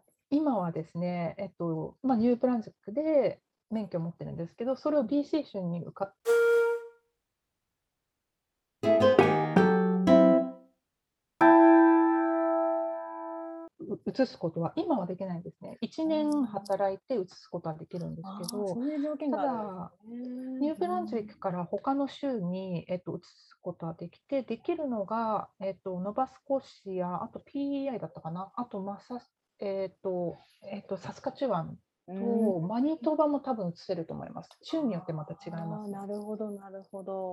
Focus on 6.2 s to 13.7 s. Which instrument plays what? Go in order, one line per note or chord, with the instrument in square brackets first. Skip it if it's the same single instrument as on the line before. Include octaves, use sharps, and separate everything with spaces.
[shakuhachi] A#4
[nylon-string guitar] A3 E4 G#4
B3 G#4 C5
[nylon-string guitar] D#3 A#3 [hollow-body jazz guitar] G4 F#5 G#5
[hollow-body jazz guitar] F#3 G4 [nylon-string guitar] F#4 A4
[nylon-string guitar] B3 C4 E4
[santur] E4 G5 A5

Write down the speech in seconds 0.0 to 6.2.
今はですね、えっとまあ、ニューブランズックで免許を持ってるんですけど、それを BC 州に